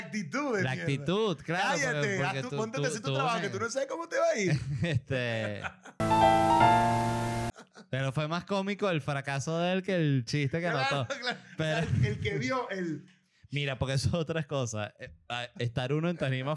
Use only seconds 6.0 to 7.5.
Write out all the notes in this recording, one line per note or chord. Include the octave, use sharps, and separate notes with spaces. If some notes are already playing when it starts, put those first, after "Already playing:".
Already playing: A2 E3 E5
A5
E5 G5
A#5
A#2 F5 A5